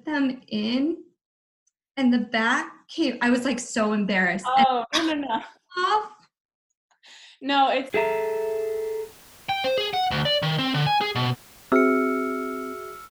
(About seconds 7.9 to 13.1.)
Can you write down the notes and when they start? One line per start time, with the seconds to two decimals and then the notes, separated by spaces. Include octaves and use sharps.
7.94 G#4 A4 E5 A#5
9.49 G5
9.64 C5
9.77 G#4
9.94 F#5
10.11 D2
10.25 D5
10.43 D#3
10.59 C4
10.74 D3
10.86 G#5
11.01 G#4
11.15 B2
11.72 C4 F#4 G#4 E5 E6 F6 C#7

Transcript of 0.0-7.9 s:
them in and the back came. I was like so embarrassed. Oh, no, no, no off? No, it's